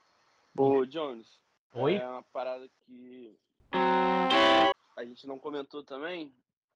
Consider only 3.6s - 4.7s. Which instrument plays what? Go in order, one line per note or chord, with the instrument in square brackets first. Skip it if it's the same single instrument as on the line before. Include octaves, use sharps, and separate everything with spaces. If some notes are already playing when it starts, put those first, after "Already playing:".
[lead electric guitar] F#3 [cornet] C4
[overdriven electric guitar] E4 C5 [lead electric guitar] G4 [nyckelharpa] C#5 B5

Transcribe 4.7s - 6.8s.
a gente não comentou também,